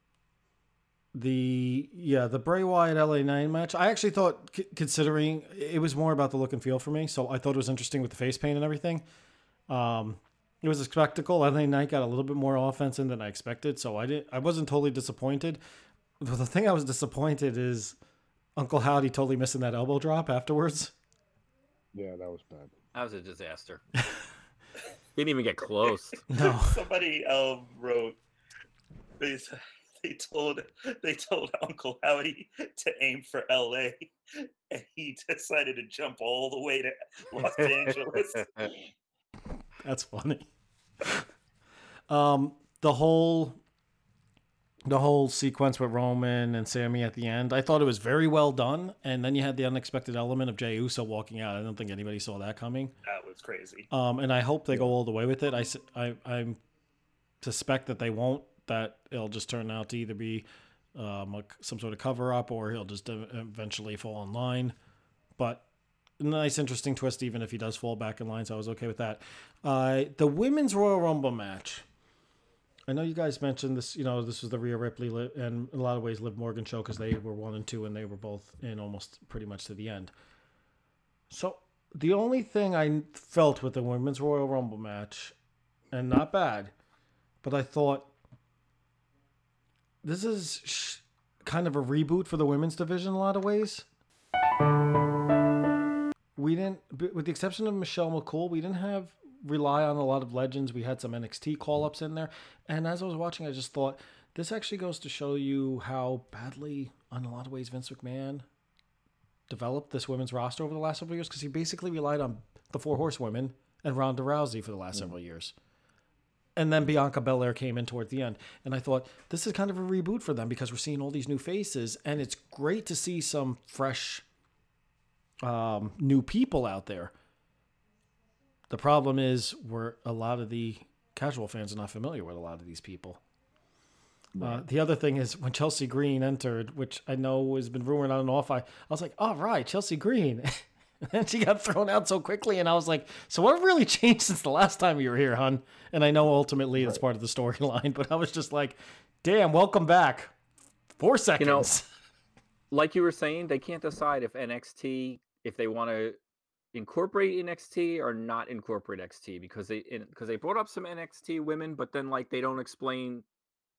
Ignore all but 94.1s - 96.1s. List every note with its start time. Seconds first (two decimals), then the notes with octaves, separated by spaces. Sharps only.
94.34 F#5
94.43 A5
94.52 B5
94.60 D3 D6
94.94 D3 B5
95.29 D4 E5
95.64 D4